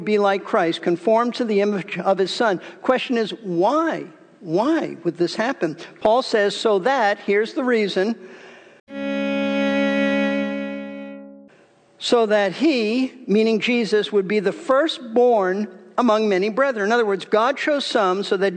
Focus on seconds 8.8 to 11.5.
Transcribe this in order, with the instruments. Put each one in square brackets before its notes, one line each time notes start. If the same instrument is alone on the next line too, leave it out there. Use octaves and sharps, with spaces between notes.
[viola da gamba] G#3 C#4